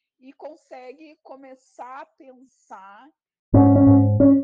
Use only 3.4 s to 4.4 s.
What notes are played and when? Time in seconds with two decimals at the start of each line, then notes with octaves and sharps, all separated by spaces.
3.54 G#2 C#4
3.76 C#4
3.87 G#2
4.20 C#4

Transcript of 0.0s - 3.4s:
e consegue começar a pensar